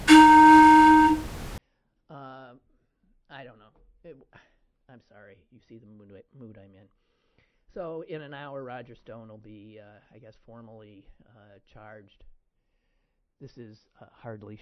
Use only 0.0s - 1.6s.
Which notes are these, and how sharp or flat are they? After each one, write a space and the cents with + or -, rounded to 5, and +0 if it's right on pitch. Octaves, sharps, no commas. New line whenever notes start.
D#4 -5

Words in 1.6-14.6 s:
Uh, I don't know. It, I'm sorry. You see the mood, mood I'm in. So in an hour, Roger Stone will be, uh, I guess, formally uh, charged. This is uh, hardly